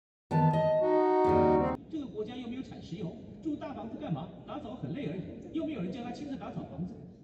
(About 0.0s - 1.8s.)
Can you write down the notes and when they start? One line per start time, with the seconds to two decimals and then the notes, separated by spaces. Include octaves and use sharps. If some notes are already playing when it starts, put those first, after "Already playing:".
0.31 D#3 B3 A5
0.53 D#5
0.81 D#4 F#4
1.24 D#2 C#3 G3
1.58 C4